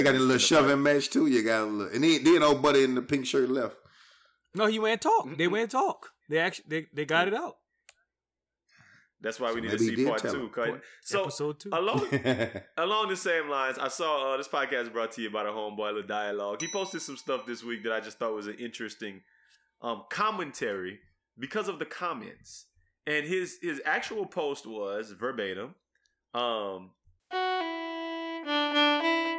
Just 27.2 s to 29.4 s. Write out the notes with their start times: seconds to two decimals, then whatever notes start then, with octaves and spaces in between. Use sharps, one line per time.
27.32 F#4
27.61 E4
28.45 D4
28.73 D4
29.02 E4